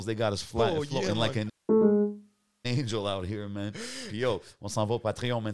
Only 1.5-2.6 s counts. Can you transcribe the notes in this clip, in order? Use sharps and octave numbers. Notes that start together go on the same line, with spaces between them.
A3
G#3